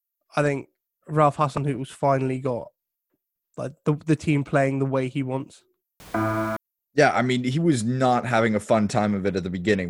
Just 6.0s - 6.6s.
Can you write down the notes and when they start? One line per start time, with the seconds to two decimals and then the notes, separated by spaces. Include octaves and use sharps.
6.14 A2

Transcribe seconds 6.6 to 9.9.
Yeah, I mean, he was not having a fun time of it at the beginning,